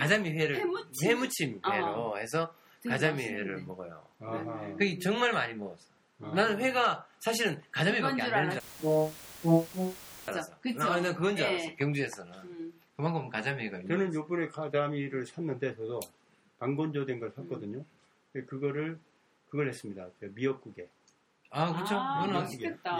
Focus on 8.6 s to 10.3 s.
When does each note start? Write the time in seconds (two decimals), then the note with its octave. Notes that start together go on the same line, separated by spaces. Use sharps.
8.83 D#3
9.45 E3
9.76 F#3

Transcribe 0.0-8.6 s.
가자미 회를 회무침? 회무침 회로 어. 해서 가자미. 회를 먹어요. 아하. 그게 정말 많이 먹었어. 아. 나는 회가 사실은 가자미밖에 안줄 되는 줄.